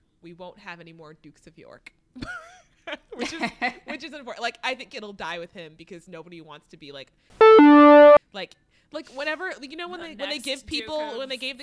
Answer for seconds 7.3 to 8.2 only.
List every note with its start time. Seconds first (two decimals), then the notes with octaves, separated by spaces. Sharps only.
7.41 A4
7.59 D4